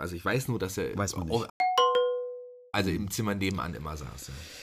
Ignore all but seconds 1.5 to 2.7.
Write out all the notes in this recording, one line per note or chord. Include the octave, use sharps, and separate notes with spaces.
F#5
B4 C6
B4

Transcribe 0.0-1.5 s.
Also ich weiß nur, dass er weiß man nicht.